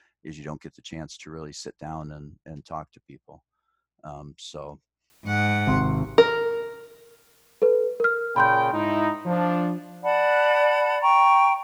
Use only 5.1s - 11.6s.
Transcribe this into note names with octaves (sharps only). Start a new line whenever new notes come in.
G#2 F#5
G#1 C3 C6
A#4
A4 B4
A#4 F6
A#2 C#3 G5 B5 C6 G6
G#2 D#4 E4
F3 D4
D5 F#5 A5 B5
G5 A#5 C#6